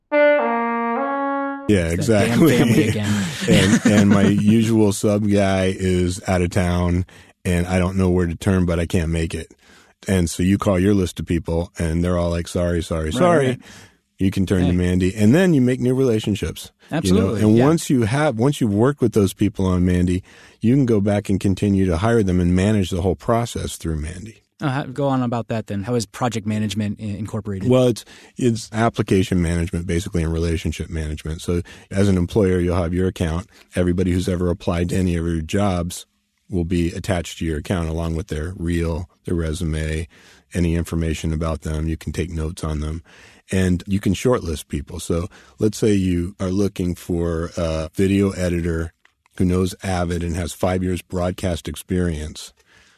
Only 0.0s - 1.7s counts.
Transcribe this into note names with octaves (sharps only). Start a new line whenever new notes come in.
D4
A#3
C#4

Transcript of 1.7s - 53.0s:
Yeah, it's exactly. family again. and, and my usual sub guy is out of town and I don't know where to turn, but I can't make it. And so you call your list of people and they're all like, sorry, sorry, sorry. Right. You can turn hey. to Mandy and then you make new relationships. Absolutely. You know? And yeah. once you have, once you've worked with those people on Mandy, you can go back and continue to hire them and manage the whole process through Mandy. Uh, go on about that then. How is project management incorporated? Well, it's it's application management basically and relationship management. So as an employer, you'll have your account. Everybody who's ever applied to any of your jobs will be attached to your account along with their reel, their resume, any information about them. You can take notes on them and you can shortlist people. So let's say you are looking for a video editor who knows Avid and has five years broadcast experience